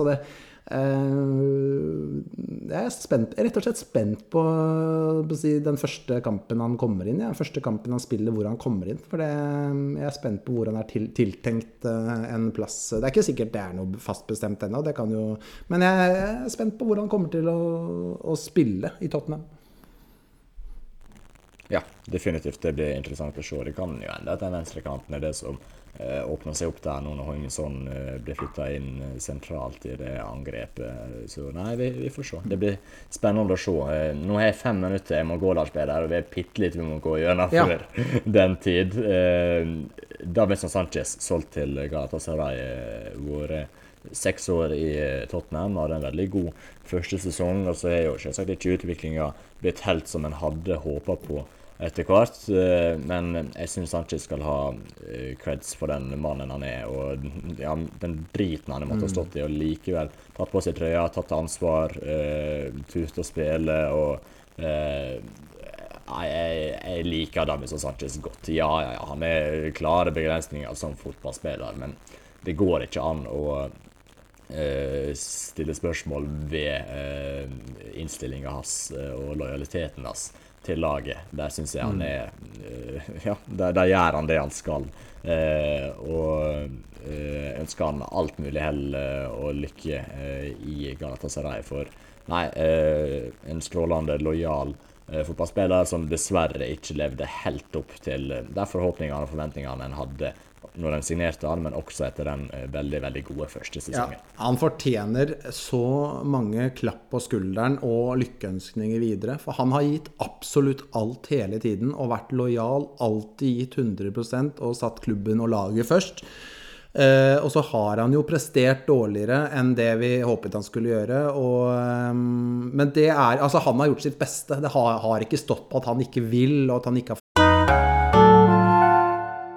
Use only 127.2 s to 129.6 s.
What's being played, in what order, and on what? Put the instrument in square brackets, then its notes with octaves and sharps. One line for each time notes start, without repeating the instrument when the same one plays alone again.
[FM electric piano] F2 [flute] D#4 [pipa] B4
[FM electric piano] D2 [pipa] C#3 [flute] F#5 [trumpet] G#5
[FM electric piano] A2 F#3 [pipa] D4 [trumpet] A4
[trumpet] F4 [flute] A5
[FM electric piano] F5 F#5